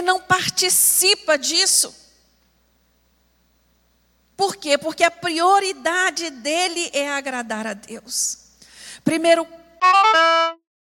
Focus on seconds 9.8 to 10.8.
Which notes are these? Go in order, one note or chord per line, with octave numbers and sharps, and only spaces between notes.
F#4
G4
A4
E4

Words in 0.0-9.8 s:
não participa disso. Por quê? Porque a prioridade dele é agradar a Deus. 1